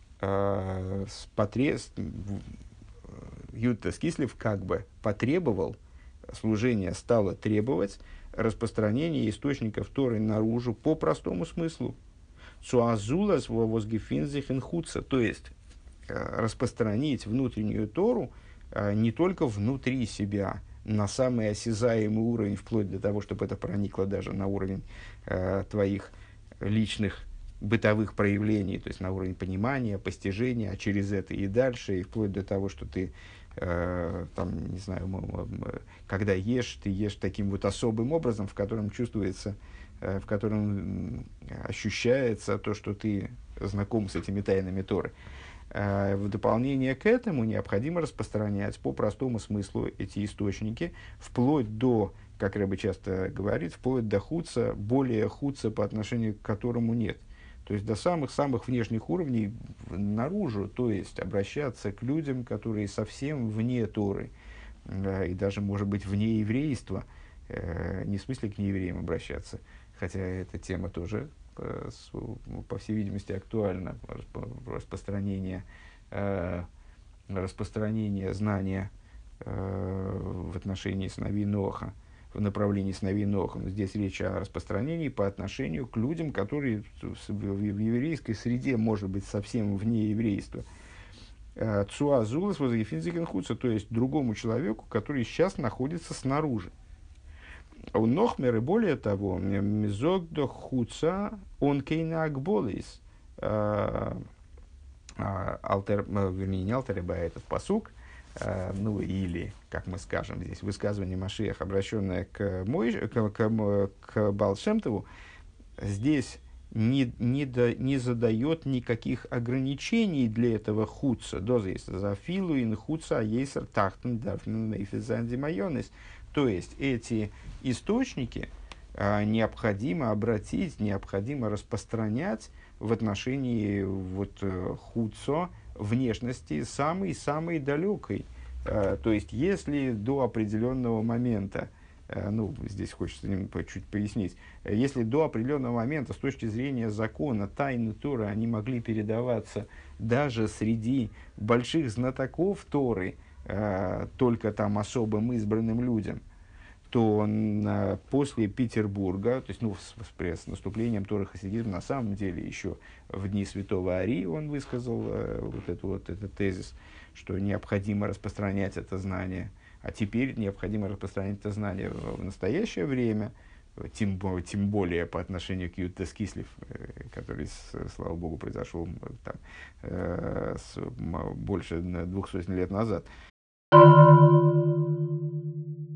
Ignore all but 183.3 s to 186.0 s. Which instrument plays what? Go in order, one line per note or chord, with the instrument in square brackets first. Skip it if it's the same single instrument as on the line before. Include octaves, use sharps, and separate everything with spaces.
[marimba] D3 D#3 F4 D5 B5 C6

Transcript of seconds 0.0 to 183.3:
э, потреб... Ютта Скислив как бы потребовал, служение стало требовать распространения источников Торы наружу по простому смыслу. Цуазулас возгефинзихен хуца, то есть Э, распространить внутреннюю Тору э, не только внутри себя, на самый осязаемый уровень, вплоть до того, чтобы это проникло даже на уровень э, твоих личных бытовых проявлений, то есть на уровень понимания, постижения, а через это и дальше, и вплоть до того, что ты, там, не знаю, когда ешь, ты ешь таким вот особым образом, в котором чувствуется, э, в котором ощущается то, что ты знаком с этими тайнами Торы. Э, в дополнение к этому необходимо распространять по простому смыслу эти источники, вплоть до, как Рэбе часто говорит, вплоть до худца, более худца, по отношению к которому нет. То есть до самых-самых внешних уровней наружу, то есть обращаться к людям, которые совсем вне Торы, и даже, может быть, вне еврейства, э, не в смысле к неевреям обращаться, хотя эта тема тоже Э, по всей видимости, актуально распространение, э, распространение знания в отношении сыновей Ноха, в направлении сыновей Ноха. Но здесь речь о распространении по отношению к людям, которые в еврейской среде, может быть, совсем вне еврейства. Цуазулас возгефинзиген то есть другому человеку, который сейчас находится снаружи. У Нохмер более того, мизок до хуца он кейна акболис. А, а, алтер, вернее, не алтер, а этот посук, ну или, как мы скажем здесь, высказывание Машиях, обращенное к, мой, к, к, к Балшемтову, здесь не, не, до, не задает никаких ограничений для этого худца. Доза есть за филу и худца, а есть тахтен майонес. То есть эти источники а, необходимо обратить, необходимо распространять в отношении вот, э, худцо внешности самой-самой далекой. А, то есть если до определенного момента, а, ну, здесь хочется чуть пояснить, если до определенного момента с точки зрения закона тайны Торы, они могли передаваться даже среди больших знатоков Торы, Э, только там особым избранным людям, то на, после Петербурга, то есть ну, с, с, с наступлением Торы хасидизма, на самом деле еще в дни святого Ари он высказал э, вот, эту, вот этот тезис, что необходимо распространять это знание, а теперь необходимо распространять это знание в, настоящее время, тем, тем более по отношению к Ютте Скислив, э, который, слава богу, произошел там, э, с, больше двухсот лет назад.